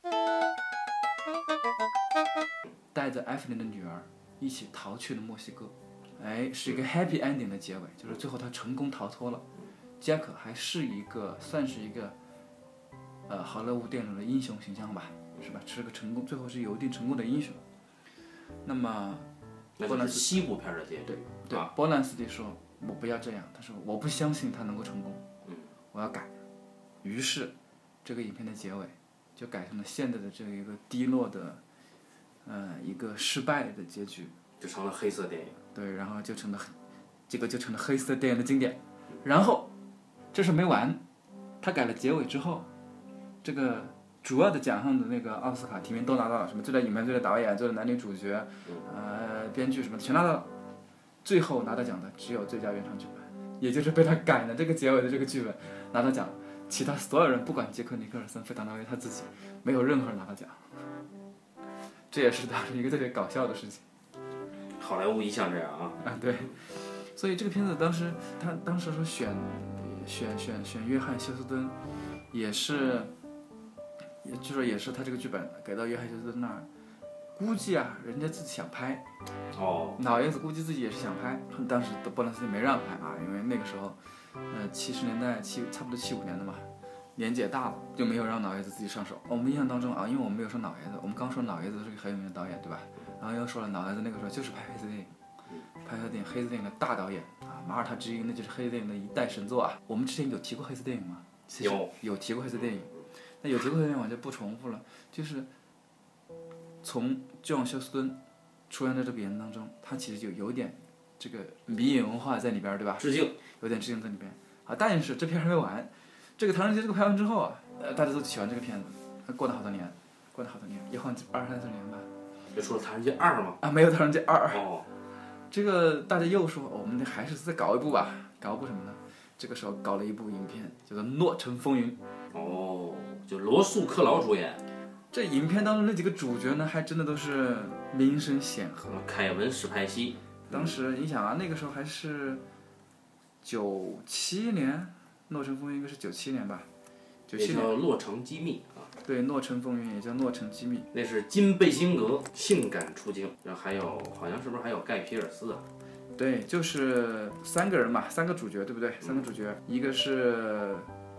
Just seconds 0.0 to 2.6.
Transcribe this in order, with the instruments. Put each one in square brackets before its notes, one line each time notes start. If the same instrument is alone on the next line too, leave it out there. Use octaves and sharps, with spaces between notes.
[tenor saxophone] F4
[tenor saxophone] E4 [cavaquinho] A4
[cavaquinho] F#5
F#5
F#5
G#5
G#5
E5
C#5
[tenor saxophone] D#4
[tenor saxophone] E4 [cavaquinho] D6
[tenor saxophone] D#4 [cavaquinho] D5
[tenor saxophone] A#3 [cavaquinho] B5
[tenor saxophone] A3 [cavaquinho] B5
[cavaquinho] G5
[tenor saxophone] D#4 [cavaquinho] G5
[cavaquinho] E5
[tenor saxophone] D#4
[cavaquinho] E5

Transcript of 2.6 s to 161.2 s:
带着 Evelyn 的女儿 一起逃去了墨西哥，哎，是一个 happy ending 的结尾，就是最后他成功逃脱了。Jack 还是一个算是一个，呃，好莱坞电影的英雄形象吧，是吧？是个成功，最后是有一定成功的英雄。那么，那就是西部片的结局。对对啊，波兰斯基说：“我不要这样。”他说：“我不相信他能够成功，嗯，我要改。”于是，这个影片的结尾就改成了现在的这一个低落的，呃，一个失败的结局。就成了黑色电影。对，然后就成了黑，这个就成了黑色电影的经典。然后，这事没完，他改了结尾之后，这个主要的奖项的那个奥斯卡提名都拿到了，什么最佳影片、最佳导演、最佳男女主角，呃，编剧什么的全拿到了。最后拿到奖的只有最佳原创剧本，也就是被他改了这个结尾的这个剧本拿到奖，其他所有人不管杰克尼克尔森、费达纳维他自己，没有任何人拿到奖。这也是当时一个特别搞笑的事情。好莱坞一向这样啊。啊，对，所以这个片子当时他当时说选选选选约翰休斯敦，也是，也就说也是他这个剧本给到约翰休斯敦那儿，估计啊人家自己想拍，哦，老爷子估计自己也是想拍，当时的波兰斯基没让拍啊，因为那个时候，呃七十年代七差不多七五年的嘛。年纪也大了，就没有让老爷子自己上手。我们印象当中啊，因为我们没有说老爷子，我们刚说老爷子是个很有名的导演，对吧？然后又说了老爷子那个时候就是拍黑色电影，拍黑色电影，黑色电影的大导演啊，马耳他之鹰那就是黑色电影的一代神作啊。我们之前有提过黑色电影吗？其实有有提过黑色电影，那有提过黑色电影我就不重复了。就是从就让休斯顿出现在这部片子当中，他其实就有点这个迷影文化在里边儿，对吧？致敬。有点致敬在里边。啊，但是这片还没完，这个《唐人街》这个拍完之后啊，呃，大家都喜欢这个片子，过了好多年，过了好多年，也换二三十年吧。就出了《唐人街二》吗？啊，没有《唐人街二》。哦，这个大家又说，我们还是再搞一部吧，搞一部什么呢？这个时候搞了一部影片，叫做《诺城风云》。哦，就罗素·克劳主演，这影片当中那几个主角呢，还真的都是名声显赫。凯文·史派西。当时你想啊，那个时候还是九七年，《诺城风云》应该是九七年吧？九也七年，叫《洛城机密》啊，对，《诺城风云》也叫《诺城机密》。那是金贝辛格性感出镜，然后还有好像是不是还有盖皮尔斯啊？对，就是三个人嘛，三个主角，对不对？三个主角，一个是